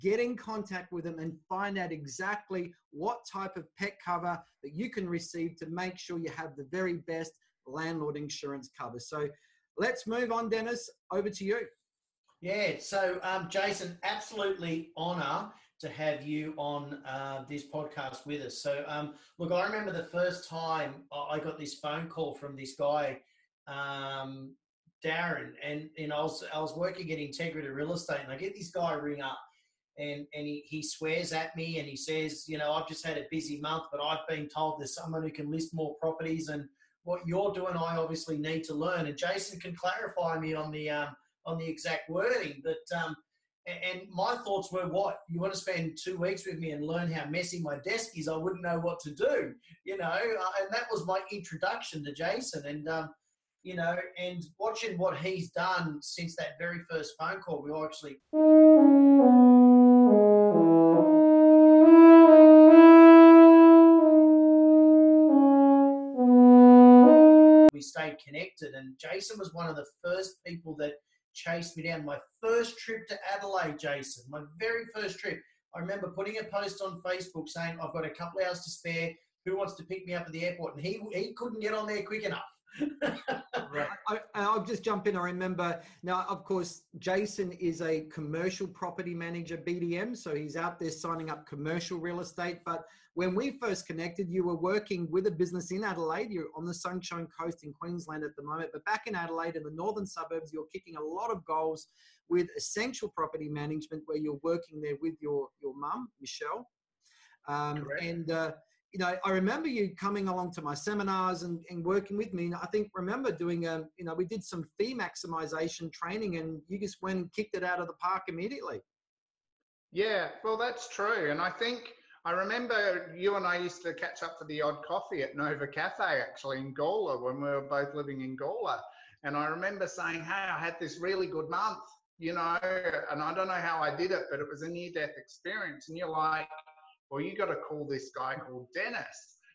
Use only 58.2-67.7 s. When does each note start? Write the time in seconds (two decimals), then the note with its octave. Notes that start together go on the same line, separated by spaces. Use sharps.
58.34 D#4
58.77 C#4
59.20 B3
60.07 G#3
60.52 E3
60.94 D#4
61.82 E4
62.25 D#4
62.68 E4
63.99 D#4
65.29 C#4
66.16 B3
67.04 D#4